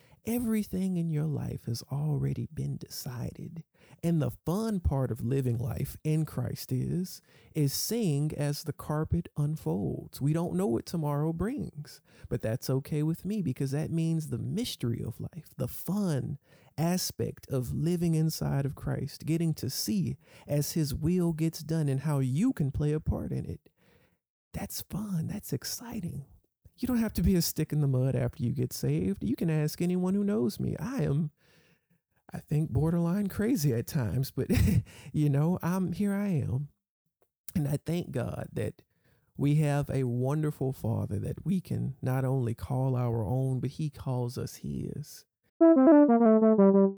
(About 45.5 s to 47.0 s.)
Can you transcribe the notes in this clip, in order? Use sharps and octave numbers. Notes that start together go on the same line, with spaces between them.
E4
C4
E4
D4
A#3
A#3
A3
A3
G3
G3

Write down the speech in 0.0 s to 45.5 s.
Everything in your life has already been decided. And the fun part of living life in Christ is is seeing as the carpet unfolds. We don't know what tomorrow brings, but that's okay with me because that means the mystery of life, the fun aspect of living inside of Christ, getting to see as his will gets done and how you can play a part in it. That's fun. That's exciting. You don't have to be a stick in the mud after you get saved. You can ask anyone who knows me. I am, I think, borderline crazy at times, but you know, I'm here I am. And I thank God that we have a wonderful Father that we can not only call our own, but He calls us His.